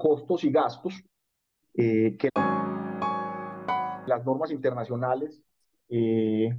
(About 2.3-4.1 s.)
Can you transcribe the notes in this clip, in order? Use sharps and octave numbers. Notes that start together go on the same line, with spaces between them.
G#1 G#2 F#3 C#4 G#5 C#6
G#5 C#6
F#5 B5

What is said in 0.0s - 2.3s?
costos y gastos que